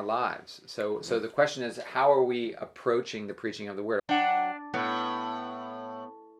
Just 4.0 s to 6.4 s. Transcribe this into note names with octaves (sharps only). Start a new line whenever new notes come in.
F#3 D4 F#5 G5
A2 B3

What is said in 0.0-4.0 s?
lives. So, so the question is, how are we approaching the preaching of the Word?